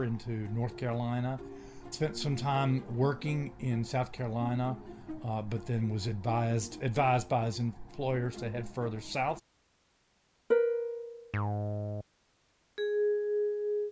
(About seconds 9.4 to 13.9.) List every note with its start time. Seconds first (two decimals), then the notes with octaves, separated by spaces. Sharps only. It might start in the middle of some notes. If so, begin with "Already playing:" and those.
10.50 A#4 B4
11.34 G#2
12.78 G#4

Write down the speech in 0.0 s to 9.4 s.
into North Carolina. Spent some time working in South Carolina, uh, but then was advised advised by his employers to head further south.